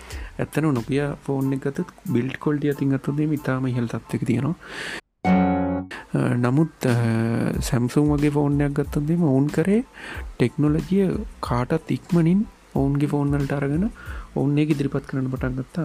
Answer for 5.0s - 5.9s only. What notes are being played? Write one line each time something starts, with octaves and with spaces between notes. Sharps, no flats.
F2 D3 F#3 C#4 F#5